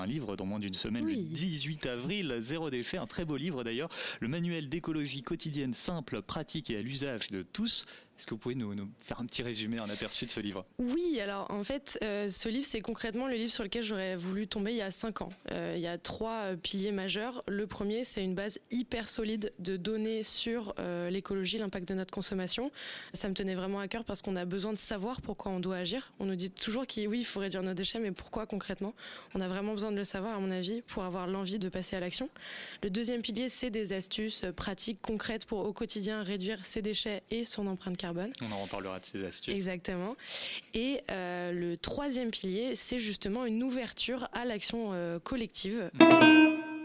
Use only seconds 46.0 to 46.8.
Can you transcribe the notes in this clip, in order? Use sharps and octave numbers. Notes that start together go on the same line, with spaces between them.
E4
E4
D#4